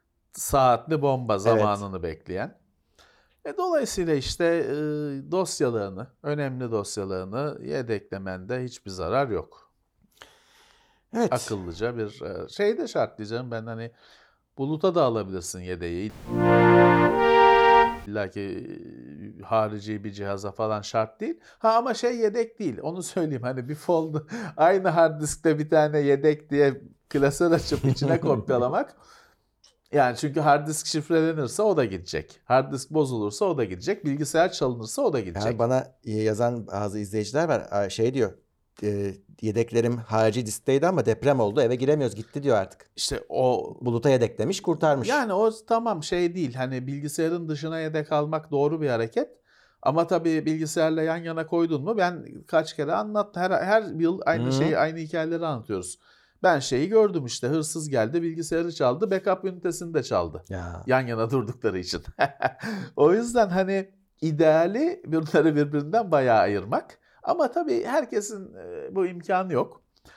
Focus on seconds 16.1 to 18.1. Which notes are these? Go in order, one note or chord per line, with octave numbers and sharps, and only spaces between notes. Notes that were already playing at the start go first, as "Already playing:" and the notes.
A#2 F3 A#3 D4 F4
A#3 G4 A#4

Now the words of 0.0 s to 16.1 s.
Saatli bomba zamanını bekleyen. E dolayısıyla işte e, dosyalarını, önemli dosyalarını yedeklemende hiçbir zarar yok. Evet. Akıllıca bir e, şey de şart diyeceğim ben hani Buluta da alabilirsin yedeği.